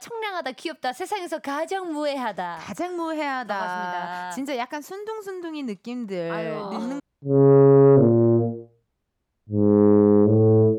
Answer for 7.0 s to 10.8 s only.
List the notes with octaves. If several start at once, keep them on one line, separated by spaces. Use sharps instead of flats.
C#3
A#2
G#2
A2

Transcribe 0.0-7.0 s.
청량하다, 귀엽다, 세상에서 가장 무해하다. 가장 무해하다. 반갑습니다. 진짜 약간 순둥순둥이 느낌들 아유. 있는